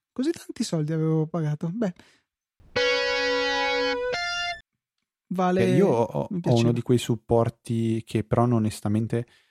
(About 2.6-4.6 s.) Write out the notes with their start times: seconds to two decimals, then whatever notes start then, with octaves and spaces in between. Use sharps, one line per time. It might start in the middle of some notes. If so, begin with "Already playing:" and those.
2.76 C#4 B4
4.14 F5 A6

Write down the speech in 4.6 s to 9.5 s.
vale. Eh, io ho, ho, uno di quei supporti che però onestamente